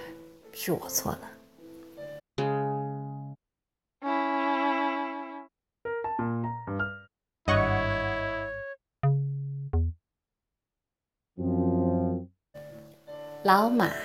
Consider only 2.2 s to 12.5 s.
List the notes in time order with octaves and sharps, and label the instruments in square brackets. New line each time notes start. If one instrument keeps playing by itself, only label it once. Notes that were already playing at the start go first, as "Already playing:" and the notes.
[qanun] C#3 G#3
[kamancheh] C#4 E4
[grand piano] A#4
A5
A#2
A#5
G2
F6
[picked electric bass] G#1 G2 [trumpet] E4 [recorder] C#5 [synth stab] D#5 F#5 C#6
[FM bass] C#3
E2
[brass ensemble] F#2 F3 C4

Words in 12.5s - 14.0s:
老马